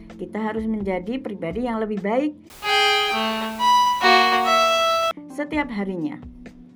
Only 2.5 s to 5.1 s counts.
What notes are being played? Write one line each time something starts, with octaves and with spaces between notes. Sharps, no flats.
G#4 G5
A3
B5
A#3 F#4
E5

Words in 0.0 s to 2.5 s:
kita harus menjadi pribadi yang lebih baik